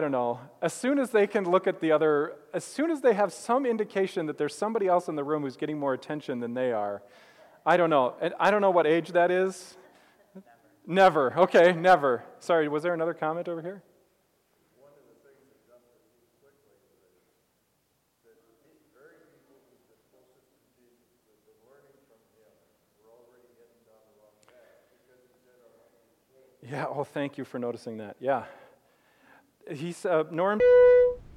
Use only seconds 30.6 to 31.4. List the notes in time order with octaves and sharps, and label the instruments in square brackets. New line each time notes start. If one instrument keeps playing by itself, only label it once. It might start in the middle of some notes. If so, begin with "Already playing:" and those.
Already playing: [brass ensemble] B4